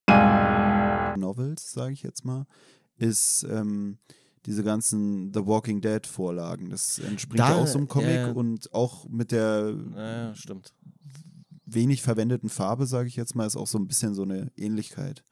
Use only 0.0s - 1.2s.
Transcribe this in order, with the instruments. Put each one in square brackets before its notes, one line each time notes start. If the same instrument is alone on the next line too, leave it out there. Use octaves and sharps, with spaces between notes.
[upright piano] E1 C2 G#2 F5 G#5 D#7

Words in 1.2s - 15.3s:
Novels, sage ich jetzt mal, ist ähm, diese ganzen The Walking Dead Vorlagen. Das entspringt Da, ja auch so einem Comic äh, und auch mit der Ja, stimmt. wenig verwendeten Farbe, sage ich jetzt mal, ist auch so ein bisschen so eine Ähnlichkeit.